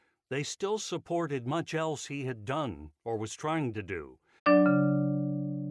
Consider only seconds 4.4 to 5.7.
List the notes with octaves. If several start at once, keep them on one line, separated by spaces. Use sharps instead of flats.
F#3 D4 D5
C#3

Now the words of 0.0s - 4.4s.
they still supported much else he had done or was trying to do,